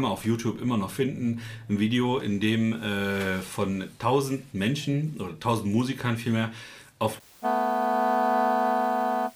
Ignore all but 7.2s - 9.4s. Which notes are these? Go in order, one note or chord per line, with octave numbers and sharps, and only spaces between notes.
A3 B3